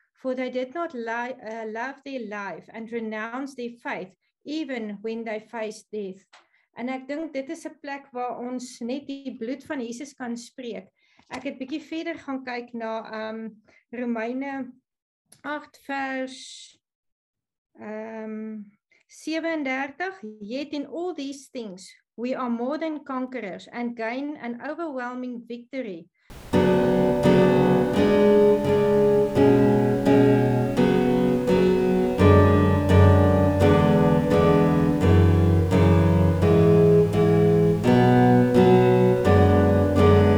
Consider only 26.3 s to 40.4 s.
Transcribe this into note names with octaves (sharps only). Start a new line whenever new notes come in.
D2 C#3 F#3 B3 D4
D2 C#3 F#3 B3 D4
C#3 G#3 D4
C#3 G#3 D4
B2 G#3 C#4
B2 G#3 C#4
C#3 F#3 B3
C#3 F#3 B3
F#2 D3 G#3 D4
F#2 D3 G#3 D4
E2 D3 G#3 B3 D4
E2 D3 G#3 B3 D4
F#2 C#3 E3
F#2 C#3 E3
G#2 E3 G#3
G#2 E3 G#3
B2 F#3 B3
B2 F#3 B3
F#2 D3 G#3 B3 D4
F#2 D3 G#3 B3 D4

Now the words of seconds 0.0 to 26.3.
for they did not li- uh, love their life and renounce their faith even when they face death. En ek dink dit is 'n plek waar ons net die bloed van Jesus kan spreek. Ek het bietjie verder gaan kyk na um Romeine 8 vers um 37 yet in all these things we are more than conquerors and gain an overwhelming victory